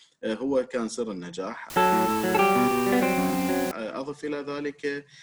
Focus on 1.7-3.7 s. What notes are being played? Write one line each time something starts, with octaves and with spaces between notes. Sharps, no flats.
F#3 A4
A2
A2
F#3
A4
G3 G4
B2
B2
G3
B3
F#3 C4
F#2
F#2
F#3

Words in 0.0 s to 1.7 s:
هو كان سر النجاح.